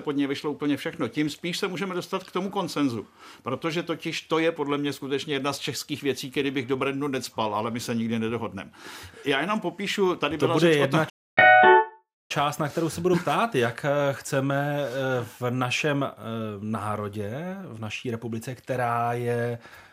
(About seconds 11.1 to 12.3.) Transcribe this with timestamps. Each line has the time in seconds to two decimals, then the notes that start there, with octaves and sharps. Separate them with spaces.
11.39 D#5 F#5
11.63 F#4 A4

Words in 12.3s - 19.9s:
část, na kterou se budu ptát, jak eh, chceme eh, v našem eh, národě, v naší republice, která je